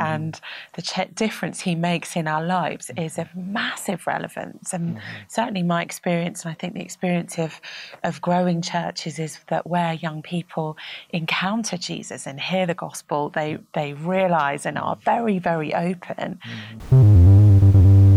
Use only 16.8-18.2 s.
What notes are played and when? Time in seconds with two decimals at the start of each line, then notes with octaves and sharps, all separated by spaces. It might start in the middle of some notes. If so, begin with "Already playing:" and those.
16.92 C3
17.02 G#2
17.15 F2
17.27 G2
17.38 G#2
17.50 G2
17.62 G2
17.74 G2
17.80 F2
17.85 G2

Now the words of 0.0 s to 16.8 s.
and the ch- difference he makes in our lives is of massive relevance. And mm-hmm. certainly my experience and I think the experience of of growing churches is that where young people encounter Jesus and hear the gospel they they realize and are very very open mm-hmm.